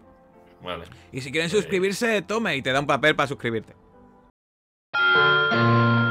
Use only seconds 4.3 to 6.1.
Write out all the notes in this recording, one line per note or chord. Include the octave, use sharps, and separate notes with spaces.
F#4 G#5 F6
D3
A#2 A#3 F4 B4 F5